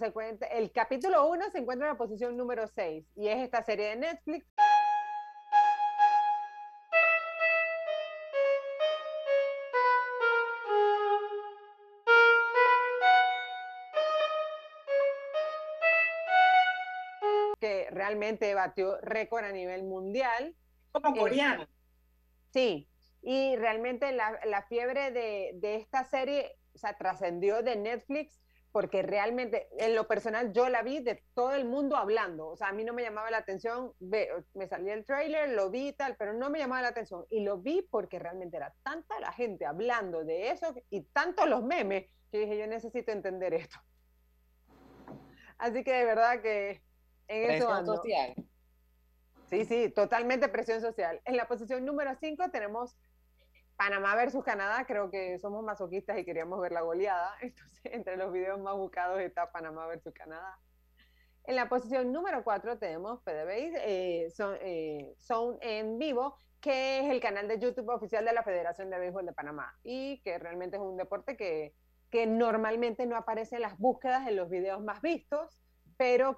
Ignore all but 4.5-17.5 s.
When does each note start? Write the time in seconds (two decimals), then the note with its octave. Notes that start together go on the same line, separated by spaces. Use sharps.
4.59 G#5
5.53 G#5
5.99 G#5
6.93 E5
7.40 E5
7.86 D#5
8.34 C#5
8.80 D#5
9.27 C#5
9.74 B4
10.21 A#4
10.67 G#4
12.07 A#4
12.55 B4
13.01 F#5
13.94 D#5
14.88 C#5
15.35 D#5
15.82 E5
16.29 F#5
17.22 G#4